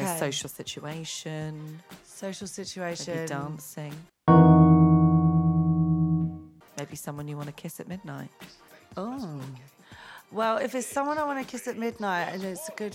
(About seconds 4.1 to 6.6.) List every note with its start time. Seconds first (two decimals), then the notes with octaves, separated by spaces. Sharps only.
4.28 F2 D#3 E3 D#4 F#5 C#6